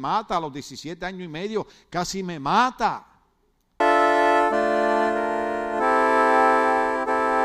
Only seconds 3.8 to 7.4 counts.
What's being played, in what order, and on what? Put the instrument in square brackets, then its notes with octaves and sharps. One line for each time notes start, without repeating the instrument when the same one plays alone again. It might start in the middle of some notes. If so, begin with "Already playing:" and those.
Already playing: [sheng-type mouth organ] D4 F4 A4 E5
A3 D4 F4 D5
A#4
C4 E4 G4 A4
C4 E4 G4 A4